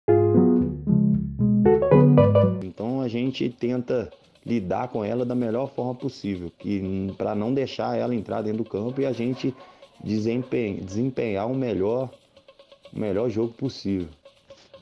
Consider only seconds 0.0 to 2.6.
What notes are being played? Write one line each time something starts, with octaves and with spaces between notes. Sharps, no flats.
G#2 F4 G#4
F#3 B3
D2
C#3 F3 G#3
C#2
B2 G#3
D2 F#4 A4
C#5
D3 F#3 B3 G#4 B4
G#2 B4 D5
B4 D5
F#3